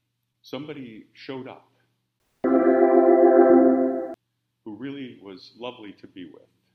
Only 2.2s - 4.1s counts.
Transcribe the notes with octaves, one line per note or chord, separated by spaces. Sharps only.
C4 E4 F4 G4